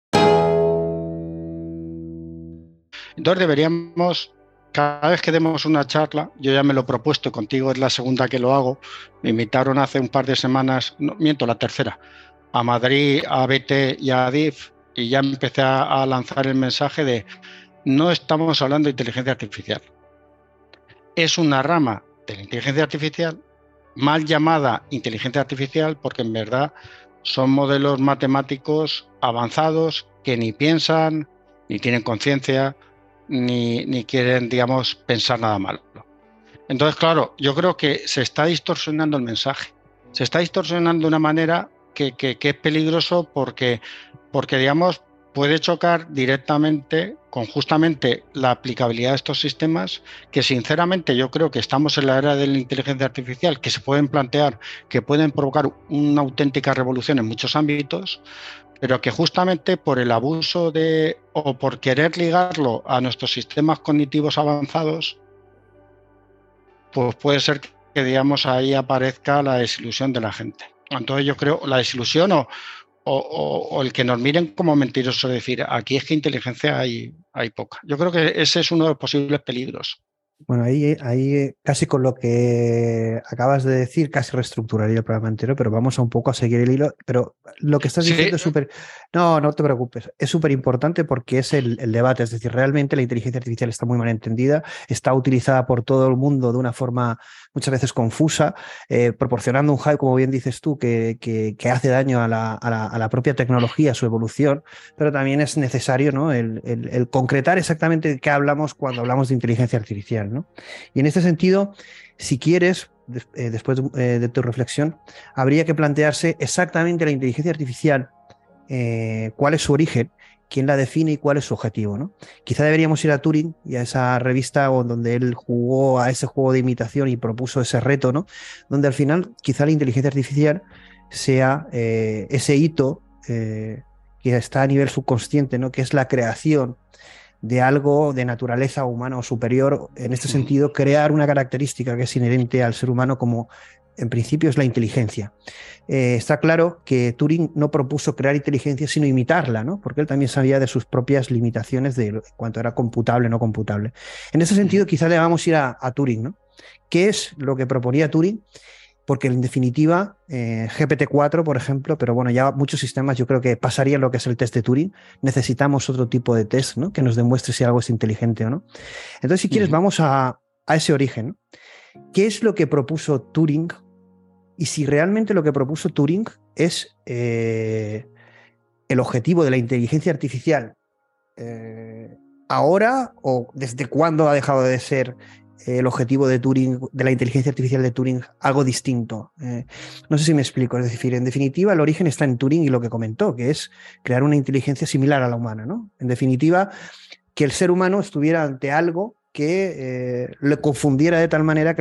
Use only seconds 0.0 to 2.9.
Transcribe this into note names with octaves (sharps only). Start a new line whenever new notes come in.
E2 G#4